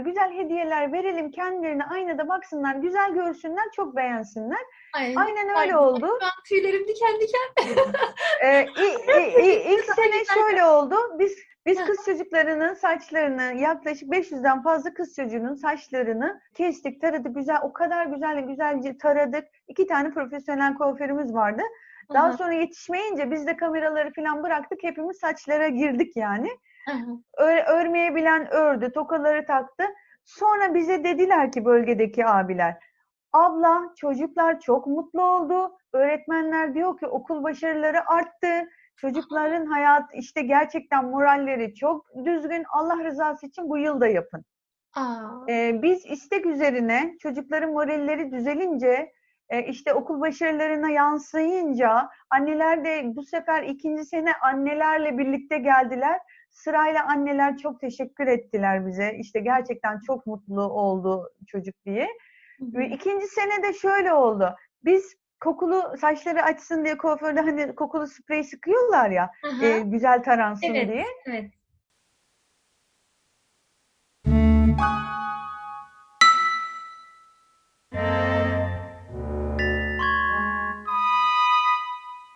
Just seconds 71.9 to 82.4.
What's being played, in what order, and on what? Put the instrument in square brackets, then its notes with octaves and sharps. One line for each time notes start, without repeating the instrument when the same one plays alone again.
[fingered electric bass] D2 [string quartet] A3
[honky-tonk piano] G#5 C#6 D#6 F#6
[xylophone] E6 B6
[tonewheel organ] F#2 A5 [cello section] A#3 C4 [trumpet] A4 [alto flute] D#5
[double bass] D2 B2
[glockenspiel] A6 B6 F7
C6 C#6 G#6
[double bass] G#3
[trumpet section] B5 D#6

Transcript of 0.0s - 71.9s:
güzel hediyeler verelim, kendilerine aynada baksınlar, güzel görsünler, çok beğensinler. Ay, Aynen ay, öyle oldu. Şu an tüylerim diken diken. Ee, i- i- i- ilk sene şöyle oldu. Biz biz kız çocuklarının saçlarını yaklaşık 500'den fazla kız çocuğunun saçlarını kestik, taradık güzel. O kadar güzel güzelce taradık. İki tane profesyonel kuaförümüz vardı. Daha Aha, sonra yetişmeyince biz de kameraları falan bıraktık. Hepimiz saçlara girdik yani. Ör, örmeyi bilen ördü, tokaları taktı. Sonra bize dediler ki bölgedeki abiler, abla çocuklar çok mutlu oldu. Öğretmenler diyor ki okul başarıları arttı. Çocukların hayat işte gerçekten moralleri çok düzgün. Allah rızası için bu yıl da yapın. Aa, Ee, biz istek üzerine çocukların moralleri düzelince e, işte okul başarılarına yansıyınca anneler de bu sefer ikinci sene annelerle birlikte geldiler. Sırayla anneler çok teşekkür ettiler bize. İşte gerçekten çok mutlu oldu çocuk diye. Ve ikinci sene de şöyle oldu. Biz kokulu saçları açsın diye kuaförde hani kokulu sprey sıkıyorlar ya Aha, e, güzel taransın Evet. diye. evet.